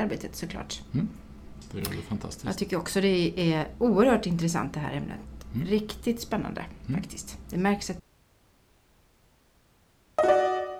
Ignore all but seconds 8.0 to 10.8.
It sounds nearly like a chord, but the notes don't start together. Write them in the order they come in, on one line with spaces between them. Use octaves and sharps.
D#5 F#4 D5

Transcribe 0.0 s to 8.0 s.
arbetet såklart. Det gör det fantastiskt. Jag tycker också det är oerhört intressant det här ämnet. Mm. Riktigt spännande Mm. faktiskt. Det märks att